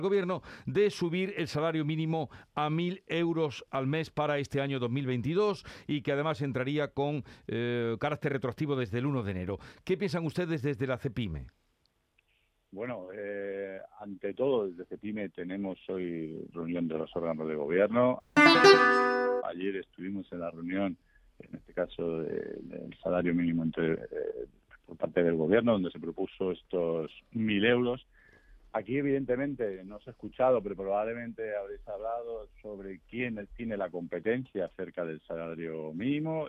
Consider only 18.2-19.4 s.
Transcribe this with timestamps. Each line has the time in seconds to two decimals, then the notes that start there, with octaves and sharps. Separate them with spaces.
18.37 D4
18.46 E4
18.55 B3
18.64 G4
18.73 B3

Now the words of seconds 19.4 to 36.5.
Ayer estuvimos en la reunión, en este caso, del salario mínimo entre, eh, por parte del gobierno, donde se propuso estos mil euros. Aquí, evidentemente, no se ha escuchado, pero probablemente habréis hablado sobre quién tiene la competencia acerca del salario mínimo.